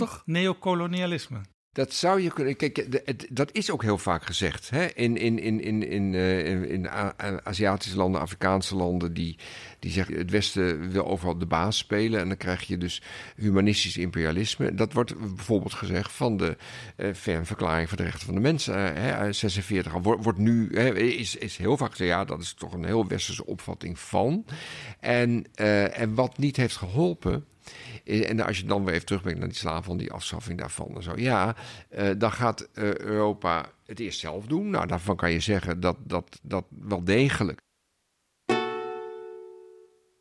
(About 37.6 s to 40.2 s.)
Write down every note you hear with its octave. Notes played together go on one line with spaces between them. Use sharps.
F#4 A4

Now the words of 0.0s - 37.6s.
vorm van neocolonialisme. Dat zou je kunnen. Kijk, dat is ook heel vaak gezegd. Hè? In, in, in, in, in, eh, in, Aziatische landen, Afrikaanse landen, die, die zeggen het Westen wil overal de baas spelen. En dan krijg je dus humanistisch imperialisme. Dat wordt bijvoorbeeld gezegd van de eh VN-verklaring voor de rechten van de mens. eh, hè, uit 46 al. Wordt, wordt nu, hè, is, is heel vaak gezegd, ja, dat is toch een heel westerse opvatting van. En, eh, en wat niet heeft geholpen. Eh, En als je dan weer even terugbrengt naar die slaven, die afschaffing daarvan en zo. Ja, eh, dan gaat eh, Europa het eerst zelf doen. Nou, daarvan kan je zeggen dat dat, dat wel degelijk.